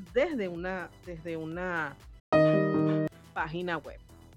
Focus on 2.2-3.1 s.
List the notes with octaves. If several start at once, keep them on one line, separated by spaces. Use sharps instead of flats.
D#3 D#5
G3
D#3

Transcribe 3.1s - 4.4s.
página web.